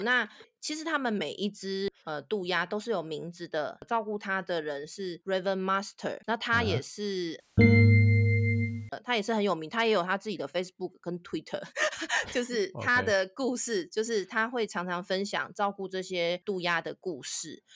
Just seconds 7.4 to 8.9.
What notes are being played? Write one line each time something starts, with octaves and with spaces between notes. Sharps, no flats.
G#2 A#3 C7